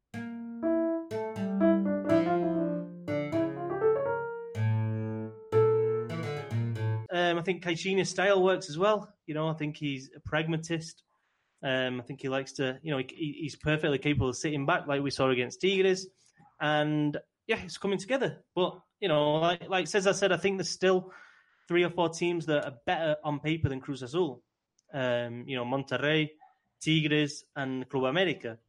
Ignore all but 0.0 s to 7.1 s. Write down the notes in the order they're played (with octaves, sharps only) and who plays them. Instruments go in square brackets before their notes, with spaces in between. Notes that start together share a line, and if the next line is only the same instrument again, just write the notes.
[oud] A#3
[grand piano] E4
[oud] A3
G3
[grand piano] E4
D4
D4
[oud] F3 [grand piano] E4
[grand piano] F4
E4
E4
D4
[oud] D3 [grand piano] D4
[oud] C#3 [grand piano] E4
[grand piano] F4
G4
A4
C#5
A#4
[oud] A2
[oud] A#2 [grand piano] A4
[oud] E3
D3
C#3
A#2
A2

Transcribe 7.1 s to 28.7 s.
Um, I think Caixinha's style works as well. You know, I think he's a pragmatist. Um, I think he likes to, you know, he, he's perfectly capable of sitting back like we saw against Tigres. And yeah, it's coming together. But, you know, like, like I said, I think there's still three or four teams that are better on paper than Cruz Azul. Um, you know, Monterrey, Tigres, and Club America.